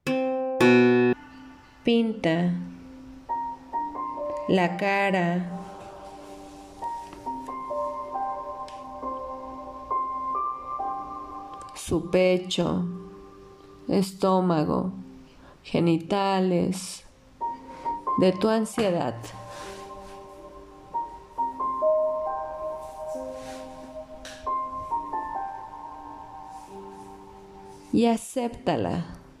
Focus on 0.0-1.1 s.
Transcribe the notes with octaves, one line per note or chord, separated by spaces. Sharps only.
C4
B2